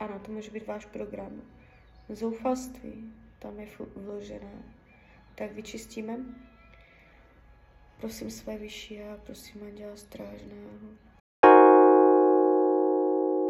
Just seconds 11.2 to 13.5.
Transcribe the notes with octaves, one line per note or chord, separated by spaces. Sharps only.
D#4 F#4 A#4 C5 G#5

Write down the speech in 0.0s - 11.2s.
Ano, to může být váš program. Zoufalství. Tam je vložené. Tak vyčistíme. Prosím své vyšší a prosím Anděla Strážného